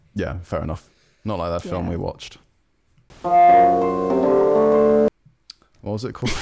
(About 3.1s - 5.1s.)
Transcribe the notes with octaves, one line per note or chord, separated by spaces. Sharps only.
F3
F#2
C5
C3
D3
A#5
A3
C5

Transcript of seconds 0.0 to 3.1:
yeah, fair enough. Not like that film we watched.